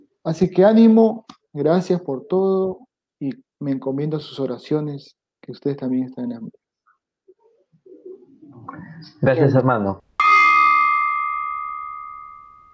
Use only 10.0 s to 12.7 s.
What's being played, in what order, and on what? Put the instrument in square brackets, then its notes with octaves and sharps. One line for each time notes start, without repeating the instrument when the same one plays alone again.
[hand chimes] D6 D#6 C7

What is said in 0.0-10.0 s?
Así que ánimo, gracias por todo y me encomiendo a sus oraciones, que ustedes también están en hambre. Gracias, hermano.